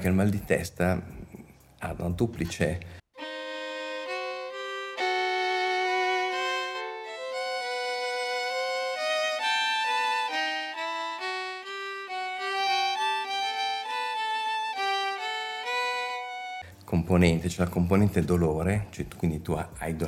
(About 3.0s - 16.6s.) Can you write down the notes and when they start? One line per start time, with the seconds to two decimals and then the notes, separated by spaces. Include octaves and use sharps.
3.19 D#4 C5
4.08 F#4
4.52 G4
4.98 F#4 A4
5.86 B4
6.30 C5
6.75 A4
7.05 E5
7.19 C5
7.34 F#5
7.64 B4
8.52 C5
8.98 D#5
9.42 G5 A5
9.86 B4
10.30 D#4 G5
10.75 E4 A5
11.20 F#4
11.64 G4
12.08 F#4 F#5
12.39 G4
12.53 G5
12.68 F#4
12.98 G4 A5
13.27 G5
13.42 A4
13.56 G5
13.86 B4 A5
14.16 A4
14.76 G4 G5
15.20 A4 F#5
15.65 B4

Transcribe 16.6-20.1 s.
componente, cioè la componente dolore, cioè quindi tu hai